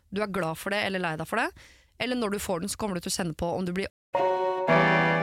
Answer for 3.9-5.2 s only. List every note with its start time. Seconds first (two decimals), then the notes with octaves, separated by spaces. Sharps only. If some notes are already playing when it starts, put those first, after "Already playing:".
4.15 F#4 C#5 A#5
4.68 C#3 E3 G3 B3 D5 E5